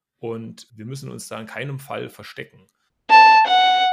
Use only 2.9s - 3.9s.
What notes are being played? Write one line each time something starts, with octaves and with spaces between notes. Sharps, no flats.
A5
F#5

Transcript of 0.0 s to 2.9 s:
und wir müssen uns da in keinem Fall verstecken